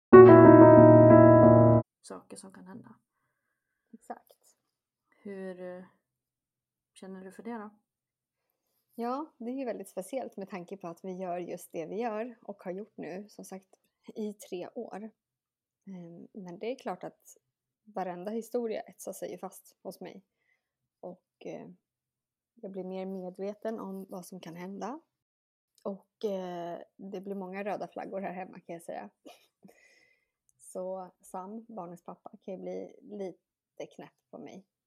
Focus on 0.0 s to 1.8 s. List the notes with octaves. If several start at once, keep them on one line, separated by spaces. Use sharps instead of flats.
A#2 F#4
E4
A#2 D#4
D#4
A#2
A#2 E4
A#2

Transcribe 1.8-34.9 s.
saker som kan hända. Exakt. Hur, känner du för det då? Ja, det är ju väldigt speciellt med tanke på att vi gör just det vi gör och har gjort nu, som sagt, i tre år. Ehm, men det är klart att varenda historia etsar sig ju fast hos mig. Och eh, jag blir mer medveten om vad som kan hända. Och eh, det blir många röda flaggor här hemma kan jag säga. Så Sam, barnens pappa, kan ju bli lite knäpp på mig.